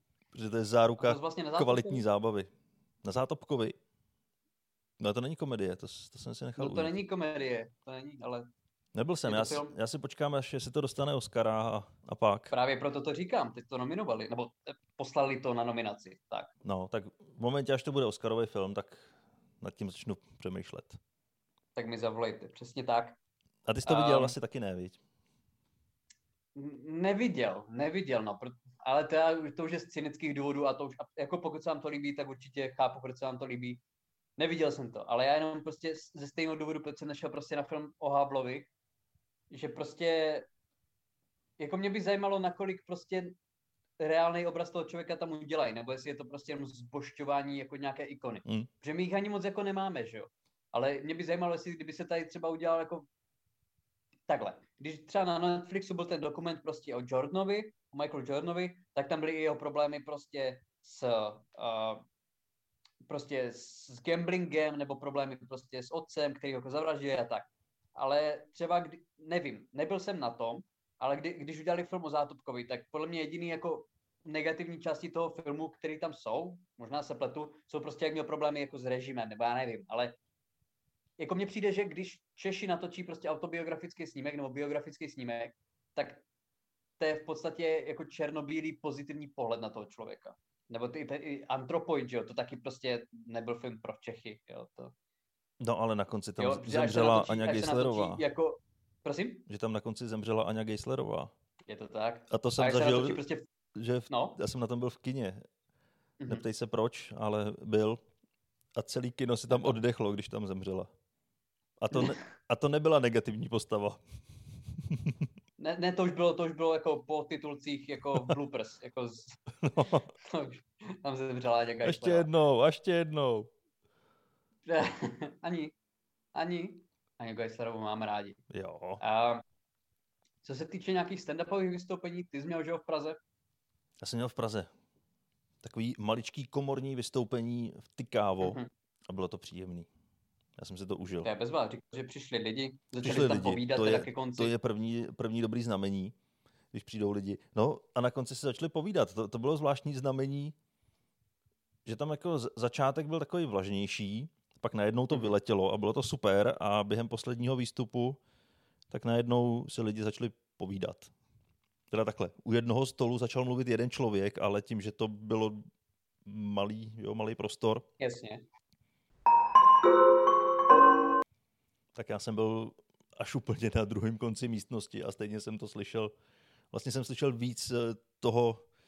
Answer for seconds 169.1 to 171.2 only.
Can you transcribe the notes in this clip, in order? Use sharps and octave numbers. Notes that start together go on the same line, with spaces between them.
A#5
C6
F4 G#4 C5 E6
C#6
C#6
C#4 E4 A#4 C#5 C6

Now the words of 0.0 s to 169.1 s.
protože to je záruka to vlastně kvalitní zábavy. Na Zátopkovi. No to není komedie, to, to jsem si nechal No to ujít. není komedie, to není, ale Nebyl jsem, já, si- film. já si počkám, až si to dostane Oscara a, a pak. právě proto to říkám, teď to nominovali, nebo eh, poslali to na nominaci, tak. No, tak v momentě, až to bude Oscarový film, tak nad tím začnu přemýšlet. Tak mi zavolejte, přesně tak. A ty jsi to viděl Um, asi taky ne, viď? Neviděl, neviděl, no, ale to, to už je z cynických důvodů a to už, jako pokud se vám to líbí, tak určitě chápu, proč se vám to líbí. Neviděl jsem to, ale já jenom prostě ze stejného důvodu, proč jsem nešel prostě na film o Havlovi, že prostě, jako mě by zajímalo, nakolik prostě reálný obraz toho člověka tam udělají, nebo jestli je to prostě jenom zbošťování jako nějaké ikony. Mm. Že my jich ani moc jako nemáme, že jo. Ale mě by zajímalo, jestli kdyby se tady třeba udělal jako takhle. Když třeba na Netflixu byl ten dokument prostě o Jordanovi, o Michael Jordanovi, tak tam byly i jeho problémy prostě s uh, prostě s gamblingem nebo problémy prostě s otcem, který ho jako zavraždil a tak. Ale třeba, kdy, nevím, nebyl jsem na tom, ale kdy, když udělali film o Zátopkovi, tak podle mě jediný jako negativní části toho filmu, které tam jsou, možná se pletu, jsou prostě jak měl problémy jako s režimem, nebo já nevím, ale jako mně přijde, že když Češi natočí prostě autobiografický snímek nebo biografický snímek, tak to je v podstatě jako černobílý pozitivní pohled na toho člověka. Nebo ty, ty že jo, to taky prostě nebyl film pro Čechy, jo, to. No ale na konci tam jo, zemřela natočí- Aňa Geislerová. Jako, prosím? Že tam na konci zemřela Aňa Geislerová. Je to tak? A to A jsem se zažil, prostě, že v, no, já jsem na tom byl v kině. mhm. Neptej se proč, ale byl. A celý kino si tam oddechlo, když tam zemřela. A to, ne, a to nebyla negativní postava. Ne, ne, to už bylo, to už bylo jako po titulcích jako bloopers, jako z, No, to už, tam zemřela nějaká ještě jednou, ještě jednou. ani, ani, ani Geislerovu máme rádi. Jo. A co se týče nějakých stand-upových vystoupení, ty jsi měl, že jo, v Praze? Já jsem měl v Praze takový maličký komorní vystoupení v Tykávo Mhm. a bylo to příjemný. Já jsem si to užil. To je bezva, říkal, že přišli lidi, začali Přišli tam lidi, povídat to je, ke konci. to je první, první dobrý znamení, když přijdou lidi. No a na konci se začali povídat. To, to bylo zvláštní znamení, že tam jako začátek byl takový vlažnější, pak najednou to Mhm. vyletělo a bylo to super a během posledního výstupu tak najednou se lidi začali povídat. Teda takhle, u jednoho stolu začal mluvit jeden člověk, ale tím, že to bylo malý, jo, malý prostor, Jasně.